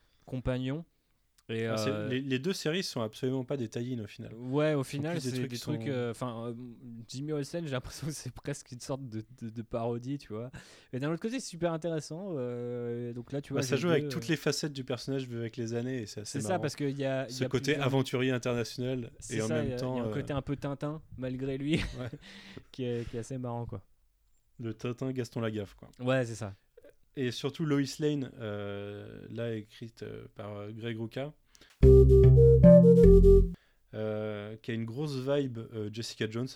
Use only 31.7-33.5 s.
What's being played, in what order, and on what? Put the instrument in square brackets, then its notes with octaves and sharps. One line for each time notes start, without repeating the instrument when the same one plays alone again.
[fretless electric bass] C2 [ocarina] G4
[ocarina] G4
[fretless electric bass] C3
[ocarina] A#4
[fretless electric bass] F3 [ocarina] D5
[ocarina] A#4
A#4
[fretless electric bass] F1 [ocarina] G4
[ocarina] G4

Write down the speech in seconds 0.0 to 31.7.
compagnon. Et, Ah, euh, les, les deux séries sont absolument pas des tie au final. Ouais, au final, des c'est trucs des trucs. sont- euh, Enfin, euh, Jimmy Olsen, j'ai l'impression que c'est presque une sorte de, de- de parodie, tu vois. Mais d'un autre côté, c'est super intéressant. donc là, tu vois. Bah, ça joue avec toutes les facettes du personnage vu avec les années et c'est assez C'est ça, parce qu'il y a. y Ce a côté plusieurs- aventurier international et en ça, y même a- temps Il y a un côté un peu Tintin, malgré lui, Ouais. qui, est, qui est assez marrant, quoi. le Tintin Gaston Lagaffe quoi. Ouais, c'est ça. Et surtout Lois Lane, euh, là écrite euh, par euh, Greg Rucka,